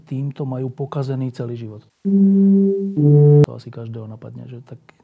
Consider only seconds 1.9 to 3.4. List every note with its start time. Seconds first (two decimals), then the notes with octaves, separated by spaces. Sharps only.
2.05 G3
2.97 D3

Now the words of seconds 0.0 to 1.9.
týmto majú pokazený celý život.